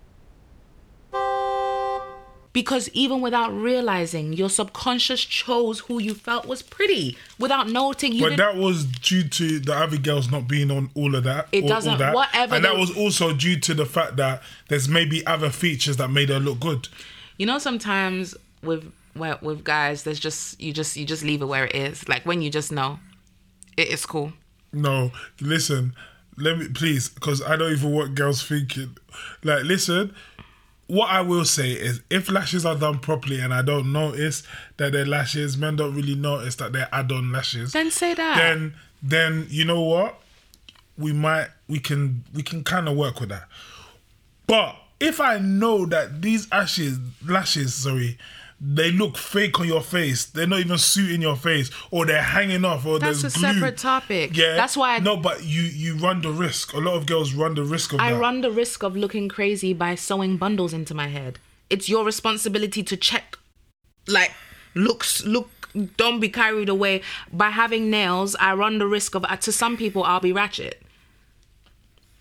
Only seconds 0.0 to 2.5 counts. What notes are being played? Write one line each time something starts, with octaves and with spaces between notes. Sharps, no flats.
G4 C5